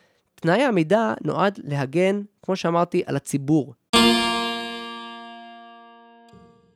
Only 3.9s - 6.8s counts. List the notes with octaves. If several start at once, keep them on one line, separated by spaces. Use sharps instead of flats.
A#3 F4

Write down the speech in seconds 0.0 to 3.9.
תנאי העמידה נועד להגן, כמו שאמרתי, על הציבור